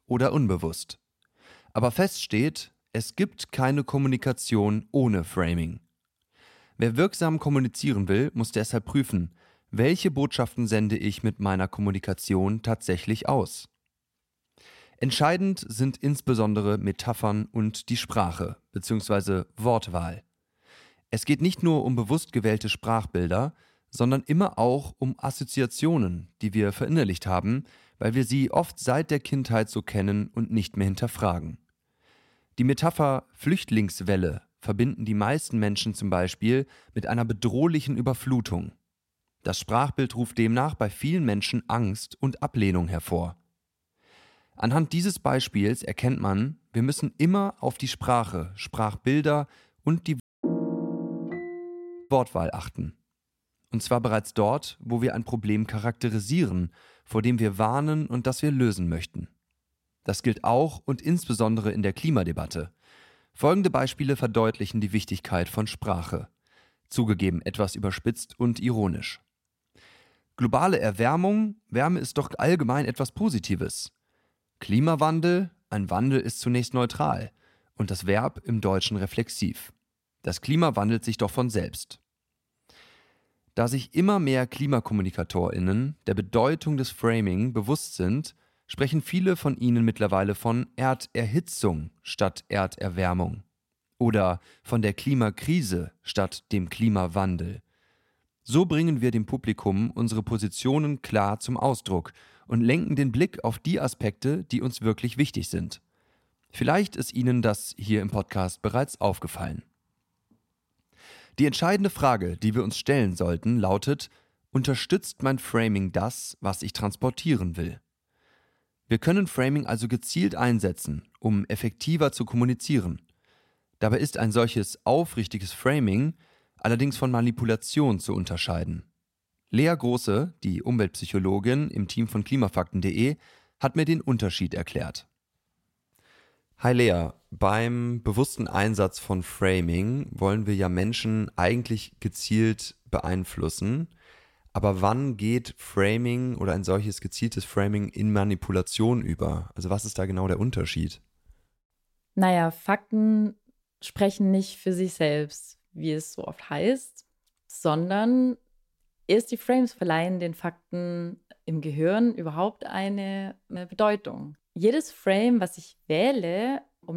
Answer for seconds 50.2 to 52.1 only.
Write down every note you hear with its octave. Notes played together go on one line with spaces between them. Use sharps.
E3 F3 A#3 C#4 D#4
F4 B6